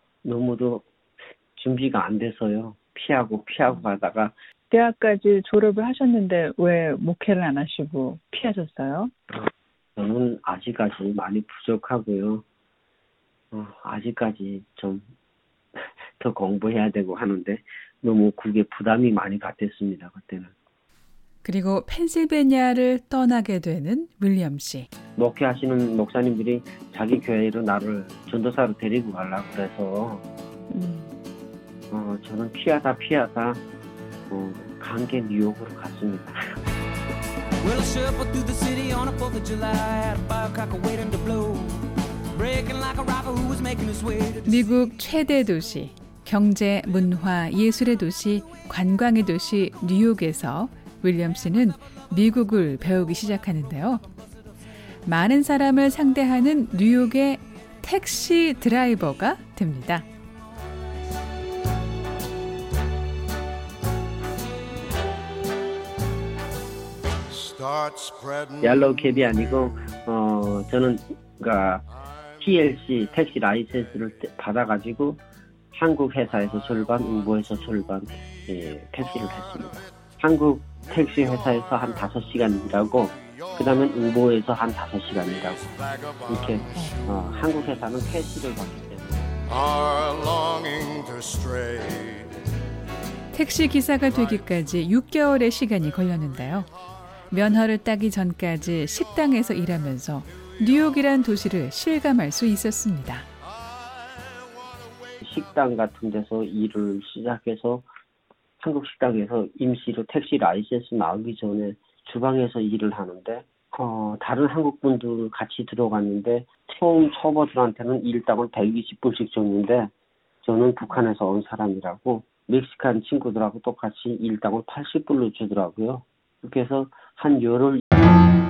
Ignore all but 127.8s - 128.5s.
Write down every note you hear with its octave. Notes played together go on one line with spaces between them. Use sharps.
E2
E3
F2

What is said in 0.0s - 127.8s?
너무도 준비가 안 돼서요. 피하고 피하고 가다가 대학까지 졸업을 하셨는데 왜 목회를 안 하시고 피하셨어요? 저는 아직까지 많이 부족하고요. 어, 아직까지 좀더 공부해야 되고 하는데 너무 그게 부담이 많이 갔댔습니다 그때는. 그리고 펜실베니아를 떠나게 되는 윌리엄 씨. 목회하시는 목사님들이 자기 교회로 나를 전도사로 데리고 가려고 그래서 음. 어, 저는 피하다 피하다 어, 관계 뉴욕으로 갔습니다. 미국 최대 도시, 경제, 문화, 예술의 도시, 관광의 도시 뉴욕에서 윌리엄 씨는 미국을 배우기 시작하는데요. 많은 사람을 상대하는 뉴욕의 택시 드라이버가 됩니다. 얄로우 캡이 아니고 어 저는 그러니까 TLC 택시 라이센스를 받아가지고 한국 회사에서 절반, 응보에서 절반 예, 택시를 했습니다. 한국 택시 회사에서 한 5시간 일하고 그 다음에 응보에서 한 5시간 일하고 이렇게 어, 한국 회사는 캐시를 받기 때문에 택시 기사가 되기까지 6개월의 시간이 걸렸는데요. 면허를 따기 전까지 식당에서 일하면서 뉴욕이란 도시를 실감할 수 있었습니다. 식당 같은 데서 일을 시작해서 한국 식당에서 임시로 택시 라이센스 나오기 전에 주방에서 일을 하는데 어, 다른 한국 분들 같이 들어갔는데 처음 초보들한테는 일당을 120불씩 줬는데 저는 북한에서 온 사람이라고 멕시칸 친구들하고 똑같이 일당을 80불로 주더라고요. 해서 한 열흘